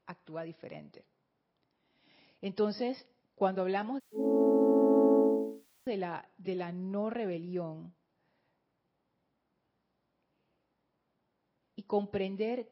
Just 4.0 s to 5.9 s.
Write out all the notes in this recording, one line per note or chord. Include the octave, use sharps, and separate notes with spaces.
A3 C4 C#4 E4 A4